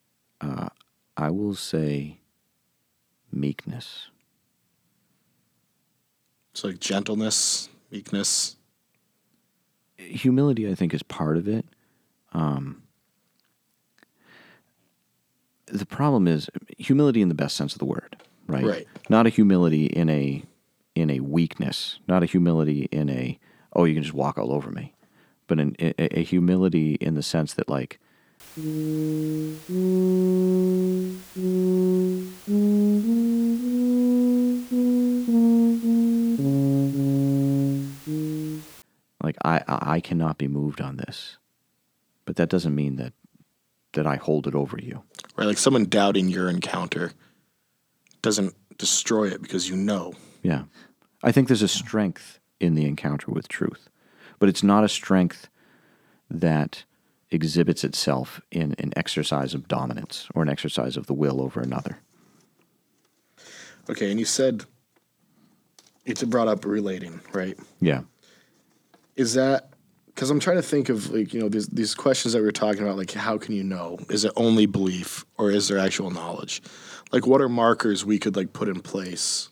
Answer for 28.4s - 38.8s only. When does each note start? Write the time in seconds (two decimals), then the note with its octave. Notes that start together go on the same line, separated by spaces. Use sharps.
28.57 D#3
29.69 F#3
31.37 F#3
32.48 G#3
33.04 A#3
33.60 B3
34.72 B3
35.28 A#3
35.83 A#3
36.39 C#3
36.94 C#3
38.07 D#3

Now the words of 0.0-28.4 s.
Uh, I will say meekness. It's like gentleness, meekness. humility, I think, is part of it. Um, the problem is humility in the best sense of the word, right? Right. Not a humility in a in a weakness, not a humility in a oh you can just walk all over me, but an, a, a humility in the sense that like